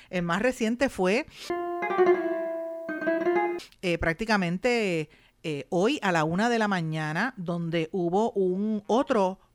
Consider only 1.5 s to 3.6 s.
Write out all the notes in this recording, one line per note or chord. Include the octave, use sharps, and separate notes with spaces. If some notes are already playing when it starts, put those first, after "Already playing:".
Already playing: F4
G#4
G4
F#4
F4
E4
D#4
D#4
E4
E4
F4
G#4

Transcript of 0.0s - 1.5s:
El más reciente fue